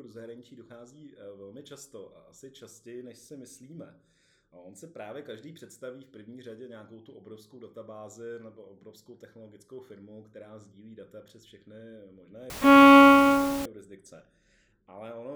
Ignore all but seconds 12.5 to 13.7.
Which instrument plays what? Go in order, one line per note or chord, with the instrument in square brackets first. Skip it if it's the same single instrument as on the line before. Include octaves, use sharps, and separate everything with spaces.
[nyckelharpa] C#4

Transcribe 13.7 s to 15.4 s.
jurisdikce. Ale ono